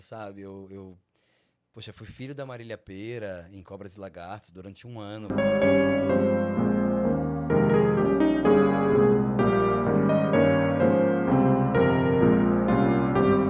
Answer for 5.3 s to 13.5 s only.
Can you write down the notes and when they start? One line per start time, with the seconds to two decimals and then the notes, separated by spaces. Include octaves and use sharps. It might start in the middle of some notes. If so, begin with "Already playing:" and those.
Already playing: G#1 G#2 G3 C4
5.38 C#5
5.62 G#1 G2 G3 C#4 C#5
6.09 G2 F3 G#3 C4 C5
6.56 A#1 A#2 G#3 C4
7.03 D#2 D#3 A#3 C#4
7.50 F2 C3 D#3 G#3 C4 A#4
7.70 A#4
7.74 G#4
7.97 A#1 A#2 G3 C#4 G4
8.20 D#4
8.44 G1 G2 G3 A#3 C#4 G#4
8.92 C2 A#2 G#3 C4
9.38 A#1 A#2 G3 A#3 G4
9.86 G#2 D#3 G3 C#4
10.09 D#5
10.33 G2 D#3 A#3 C#4 C#5
10.80 G#2 F3 A#3 C#4 C5
11.27 C#2 C3 G3 C4
11.75 G1 F2 C3 A#4
12.21 A#1 A#2 F3 G#3 C4
12.68 C2 A#2 G3 A#3 C#4 F4
13.15 G#1 G2 G3 C4 G4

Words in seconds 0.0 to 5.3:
sabe? Eu, eu poxa, fui filho da Marília Pera em Cobras e Lagartos durante um ano